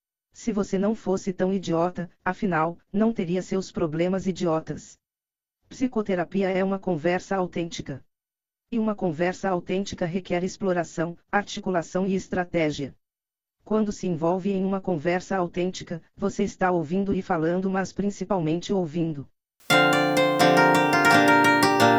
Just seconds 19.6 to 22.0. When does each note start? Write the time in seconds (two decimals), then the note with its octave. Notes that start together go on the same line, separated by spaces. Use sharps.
19.70 D3 F3 C4 F5
19.93 D5
20.17 C5
20.39 D3 F3 C4 G4
20.57 A#4
20.75 G4
20.93 F4
21.05 A#4
21.10 A#2 A#3 D4 G4
21.28 A#4
21.44 A#4
21.63 G4
21.80 A#2 A#3 D4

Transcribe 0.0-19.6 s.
Se você não fosse tão idiota, afinal, não teria seus problemas idiotas. Psicoterapia é uma conversa autêntica. E uma conversa autêntica requer exploração, articulação e estratégia. Quando se envolve em uma conversa autêntica, você está ouvindo e falando, mas principalmente ouvindo.